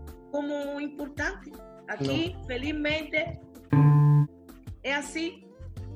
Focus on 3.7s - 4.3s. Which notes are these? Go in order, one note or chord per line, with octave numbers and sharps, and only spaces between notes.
D3